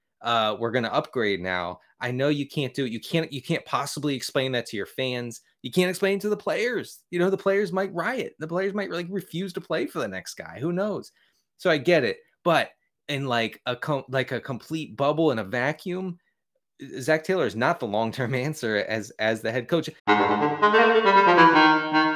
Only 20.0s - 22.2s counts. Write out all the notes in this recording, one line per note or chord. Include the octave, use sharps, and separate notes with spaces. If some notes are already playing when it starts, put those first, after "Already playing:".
G#2
G2
G#2
D3
G#3
A3
A#3
A3
A3
G3
G3
F3
E3
D#3
D#3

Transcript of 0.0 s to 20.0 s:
Uh, we're going to upgrade now." I know you can't do it. You can't you can't possibly explain that to your fans. You can't explain to the players. You know, the players might riot. The players might like refuse to play for the next guy. Who knows? So I get it. But in like a com- like a complete bubble in a vacuum, Zac Taylor is not the long term answer as as the head coach.